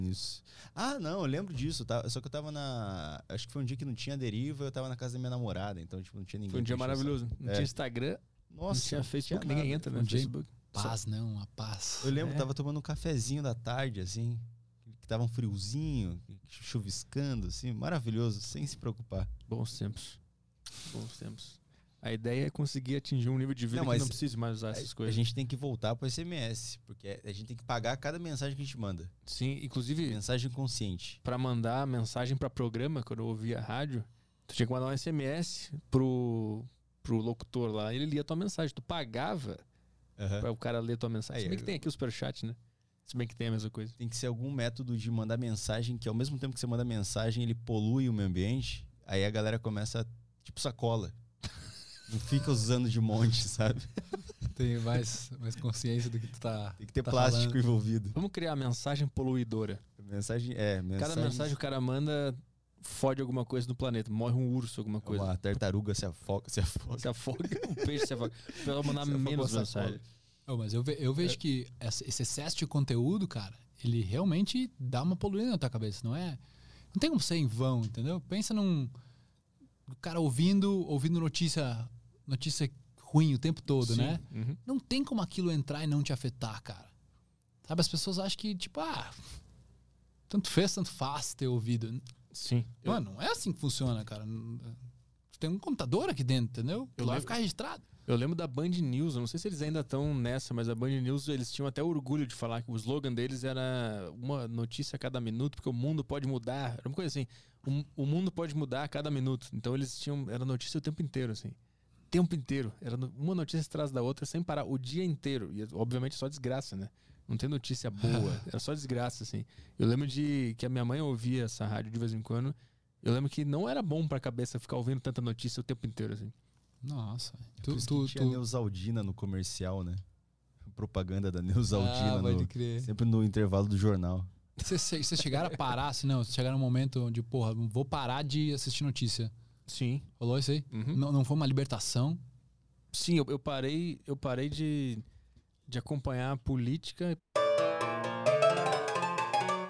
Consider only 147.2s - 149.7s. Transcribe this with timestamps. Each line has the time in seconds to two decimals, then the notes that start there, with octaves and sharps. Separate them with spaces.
147.36 A2 D5
147.58 E3
147.81 A#2
148.04 F3
148.26 D3 D#5
148.42 E5
148.50 F3
148.57 F5
148.66 G5
148.72 A2 F#5
148.88 G#5
148.95 F3
149.02 A5
149.18 A#2 A5
149.33 G#5
149.41 F#3
149.49 D5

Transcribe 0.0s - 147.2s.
nisso. Ah, não, eu lembro disso. Tá? Só que eu tava na. Acho que foi um dia que não tinha deriva, eu tava na casa da minha namorada, então, tipo, não tinha ninguém. Foi um dia maravilhoso. Não É. tinha Instagram, Nossa, não tinha Facebook, nada. ninguém entra no Um dia- Facebook. Paz, não, a paz. Eu lembro, É. tava tomando um cafezinho da tarde, assim, que tava um friozinho, chuviscando, assim, maravilhoso, sem se preocupar. Bons tempos. Bons tempos. A ideia é conseguir atingir um nível de vida Não, que não precise mais usar essas A coisas. gente tem que voltar pro SMS, porque a gente tem que pagar cada mensagem que a gente manda. Sim, inclusive, Mensagem consciente. pra mandar mensagem pra programa, quando eu ouvia rádio, tu tinha que mandar um SMS pro, pro locutor lá. Ele lia tua mensagem. Tu pagava Aham. pra o cara ler tua mensagem. Aí, Se bem que tem aqui o superchat, né? Se bem que tem a mesma coisa. tem que ser algum método de mandar mensagem que ao mesmo tempo que você manda mensagem, ele polui o meio ambiente. Aí a galera começa, tipo, sacola. Não fica usando de monte, sabe? Tem mais, mais consciência do que tu tá. Tem que ter tá plástico falando. envolvido. Vamos criar a mensagem poluidora. Mensagem, é, mensagem. Cada mensagem o cara manda fode alguma coisa no planeta, morre um urso, alguma coisa. Uma tartaruga se afoga, se afoga. Se afoga, um peixe se afoga. Pra mandar menos mensagem. Oh, mas eu, ve- eu vejo que essa- esse excesso de conteúdo, cara, ele realmente dá uma poluída na tua cabeça, não é? Não tem como ser em vão, entendeu? Pensa num o cara ouvindo, ouvindo notícia, notícia ruim o tempo todo, Sim, né? uhum. Não tem como aquilo entrar e não te afetar, cara. Sabe, as pessoas acham que, tipo, ah, tanto fez, tanto faz ter ouvido. Sim. Mano, não é assim que funciona, cara. Tem um computador aqui dentro, entendeu? Eu vai ficar registrado. Eu lembro da Band News, eu não sei se eles ainda estão nessa, mas a Band News eles tinham até orgulho de falar que o slogan deles era uma notícia a cada minuto, porque o mundo pode mudar. Era uma coisa assim, o, o mundo pode mudar a cada minuto. Então eles tinham, era notícia o tempo inteiro, assim. Tempo inteiro. Era uma notícia atrás da outra, sem parar, o dia inteiro. E obviamente só desgraça, né? Não tem notícia boa, era só desgraça, assim. Eu lembro de que a minha mãe ouvia essa rádio de vez em quando. Eu lembro que não era bom pra cabeça ficar ouvindo tanta notícia o tempo inteiro, assim. Nossa. Tu, tu, tinha tu- Neusaldina no comercial, né? Propaganda da Neusaldina Ah, pode no- crer. sempre no intervalo do jornal. Vocês vocês chegaram a parar, assim, não? Vocês chegaram um momento onde, porra, vou parar de assistir notícia. Sim. Rolou isso aí? Não, não foi uma libertação? Sim, eu, eu parei, eu parei de, de acompanhar a política,